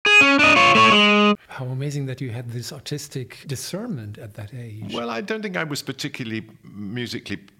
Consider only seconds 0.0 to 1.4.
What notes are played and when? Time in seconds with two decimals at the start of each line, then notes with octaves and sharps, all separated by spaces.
0.06 G#4
0.21 C#4
0.39 D4 D#5
0.56 F4 C#5
0.75 A3 C#5
0.92 G#3